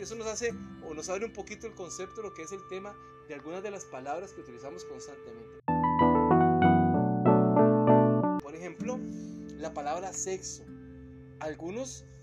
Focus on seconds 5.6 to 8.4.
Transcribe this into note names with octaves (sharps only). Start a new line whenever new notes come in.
E2 E3 B3 D4 A5
B5
E2 E3 B3 D4 B5
A4
F#2 E3 B3 F#4
F#5
F#2 E3 B3 F#5
B2 F#3 A3 D4
B2 F#3 A3 D4 E5
B2 A3 D4
B2 A3 D4 D5
F#3 D4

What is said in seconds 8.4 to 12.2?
Por ejemplo, la palabra sexo. Algunos